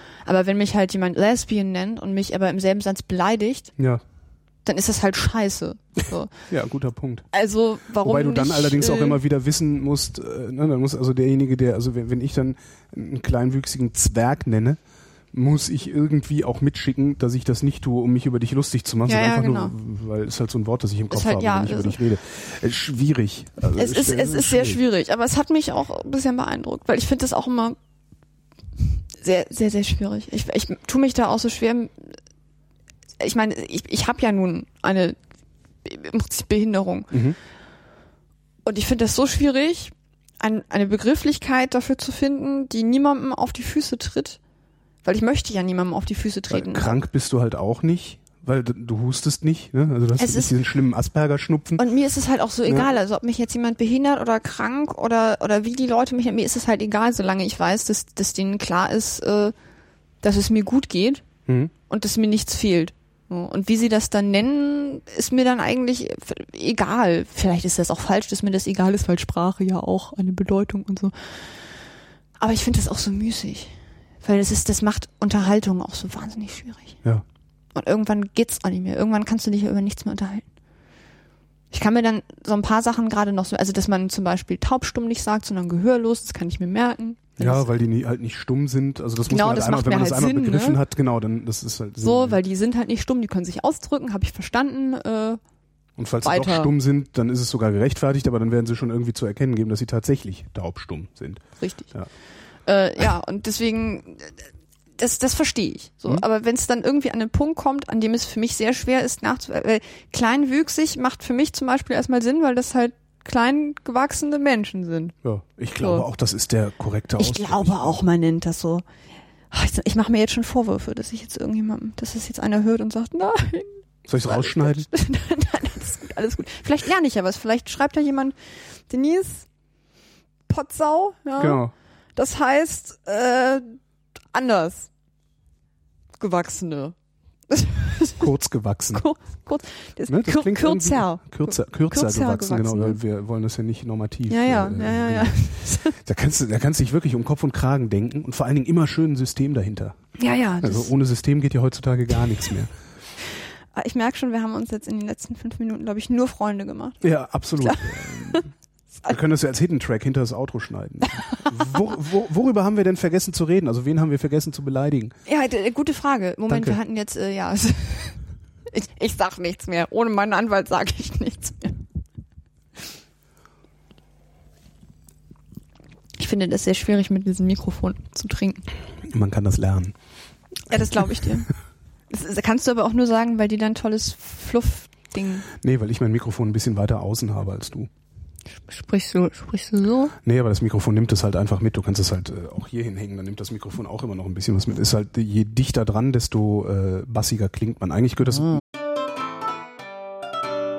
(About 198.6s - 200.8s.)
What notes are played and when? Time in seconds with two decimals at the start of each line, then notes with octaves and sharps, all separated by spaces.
198.74 D4 D5
198.96 C4 C5
199.08 B4
199.16 A2 E3 A3 C4 C5
199.41 A4
199.48 B3 B4
199.79 G3 G4
200.22 F5
200.33 E5
200.43 B2 G3 D4 D5